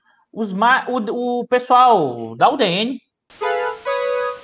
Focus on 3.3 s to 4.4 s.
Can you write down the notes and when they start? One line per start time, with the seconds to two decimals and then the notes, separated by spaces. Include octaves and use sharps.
3.41 G#4 A4 B4 F5
3.85 B4 C#5 D#6